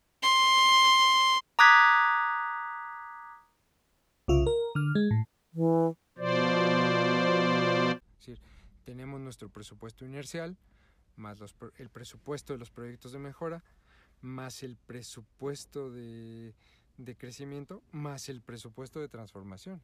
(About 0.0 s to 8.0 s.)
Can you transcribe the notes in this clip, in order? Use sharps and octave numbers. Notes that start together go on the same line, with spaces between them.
C6
A#5 D6 D#6 F#6 G#6 B6
C2 C#3 F4 E5
A#4
D3 F6
G#3
A2
E3
B2 F3 C5 D5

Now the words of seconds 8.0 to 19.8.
Es decir, tenemos nuestro presupuesto inercial, más el presupuesto de los proyectos de mejora, más el presupuesto de, de, crecimiento, más el presupuesto de transformación.